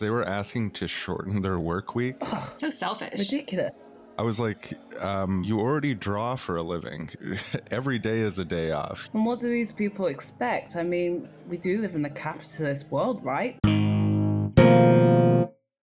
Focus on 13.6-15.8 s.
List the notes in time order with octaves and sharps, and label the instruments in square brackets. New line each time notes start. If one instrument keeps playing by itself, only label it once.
[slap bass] G#2 D#3
[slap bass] B2 D#3 A3 [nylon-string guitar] F3 A#3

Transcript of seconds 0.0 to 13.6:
They were asking to shorten their work week. So selfish. Ridiculous. I was like, um, you already draw for a living. Every day is a day off. And what do these people expect? I mean, we do live in a capitalist world, right?